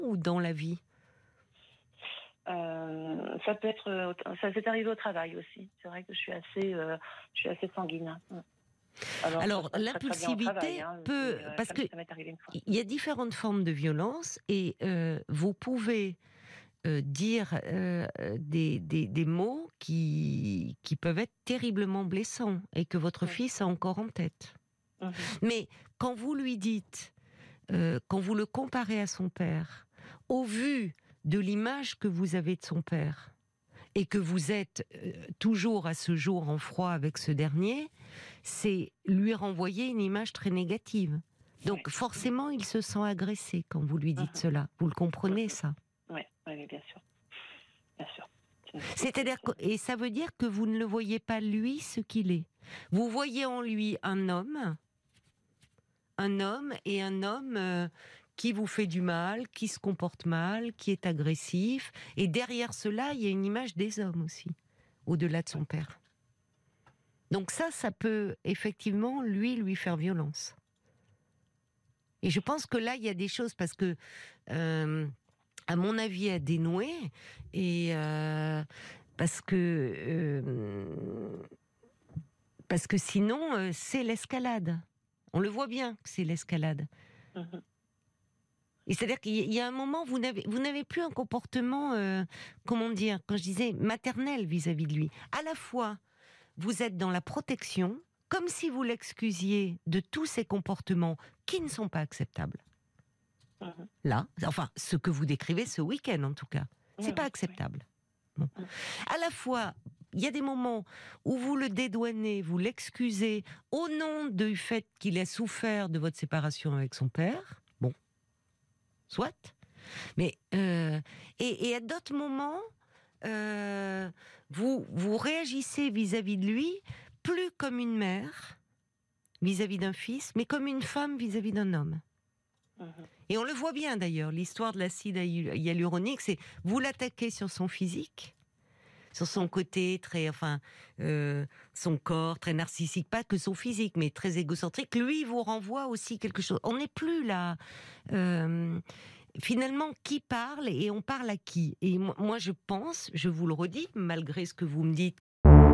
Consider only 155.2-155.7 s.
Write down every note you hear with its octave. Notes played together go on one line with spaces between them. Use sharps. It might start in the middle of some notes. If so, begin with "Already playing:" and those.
D2